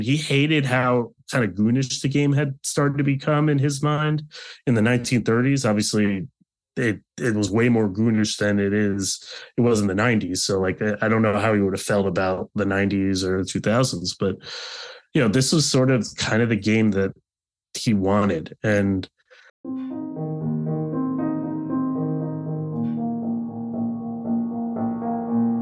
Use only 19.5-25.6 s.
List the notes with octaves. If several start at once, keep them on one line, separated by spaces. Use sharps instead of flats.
C4
D#4
D#3
D#2
D#3
C4
D#4
D#4
C4
D#3
D#4
D#3
A#2
A#3
A#1
A#2
A#1
A#3
A#1
A#3
A#1
A#3
A#2